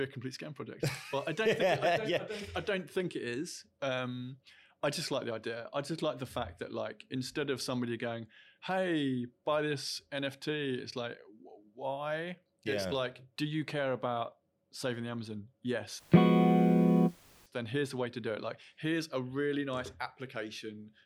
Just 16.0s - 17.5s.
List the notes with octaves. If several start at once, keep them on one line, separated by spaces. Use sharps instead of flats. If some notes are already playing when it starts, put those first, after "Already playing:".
F3 G#3 B3 F#4